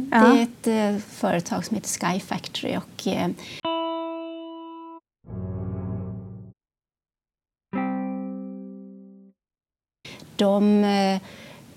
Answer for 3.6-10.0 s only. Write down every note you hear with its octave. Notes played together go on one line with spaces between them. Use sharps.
E4
A1 F#2 C3
G3 C4 G4